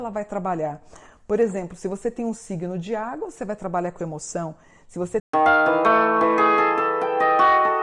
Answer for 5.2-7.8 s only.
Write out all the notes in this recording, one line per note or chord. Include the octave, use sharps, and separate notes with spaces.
D#3
F5
E3
A3
E3
G#4
A4
A4
G5
D#5
F#4
A4